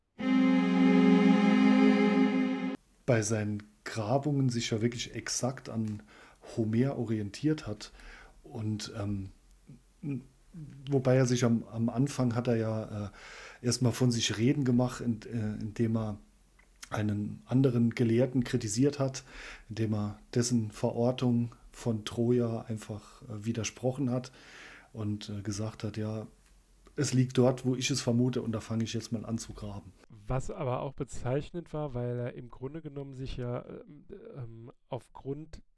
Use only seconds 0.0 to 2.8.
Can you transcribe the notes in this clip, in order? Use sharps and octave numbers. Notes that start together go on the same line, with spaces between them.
F#3 G#3 C4 G#4